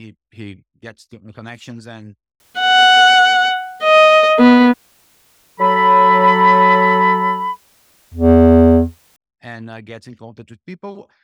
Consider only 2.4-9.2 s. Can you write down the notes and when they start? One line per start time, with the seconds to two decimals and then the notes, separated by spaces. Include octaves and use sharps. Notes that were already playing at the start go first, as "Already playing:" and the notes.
2.61 F#5
3.84 D#5
4.39 B3
5.60 F#3 A4 B5
8.14 E2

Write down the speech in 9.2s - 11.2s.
and uh, gets in contact with people.